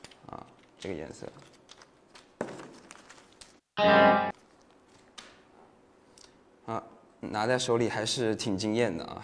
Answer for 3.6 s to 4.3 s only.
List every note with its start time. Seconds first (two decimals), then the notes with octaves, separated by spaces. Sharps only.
3.79 G#3
3.83 F#2
3.88 G3
3.93 C3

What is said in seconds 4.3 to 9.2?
啊，拿在手里还是挺惊艳的啊。